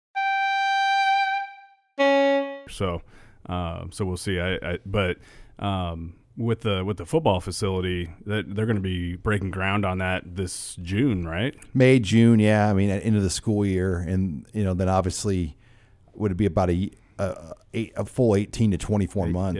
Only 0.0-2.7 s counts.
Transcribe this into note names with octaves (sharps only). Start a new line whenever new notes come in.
G5
C#4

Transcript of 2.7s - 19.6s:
So, uh, so we'll see. I, I but um, with the with the football facility, that they're going to be breaking ground on that this June, right? May, June, yeah. I mean, at end of the school year, and you know, then obviously, would it be about a a, eight, a full 18 to 24 months?